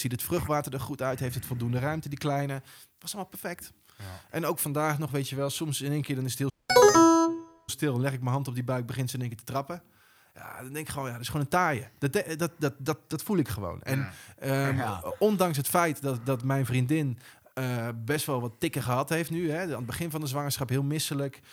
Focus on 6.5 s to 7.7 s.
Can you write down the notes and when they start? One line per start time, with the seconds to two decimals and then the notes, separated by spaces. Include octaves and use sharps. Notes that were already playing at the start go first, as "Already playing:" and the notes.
6.70 F#5
6.76 B4
6.82 G#4
6.88 D#5
6.94 E4